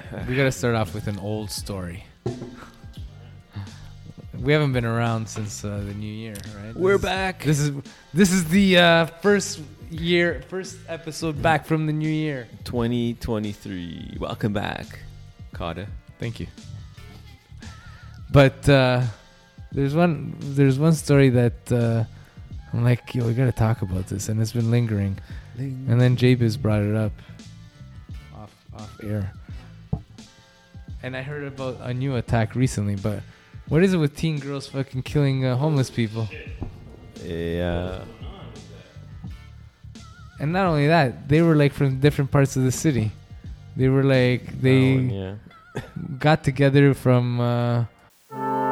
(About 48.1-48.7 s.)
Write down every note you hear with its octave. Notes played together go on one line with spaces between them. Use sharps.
C3 G#3 A4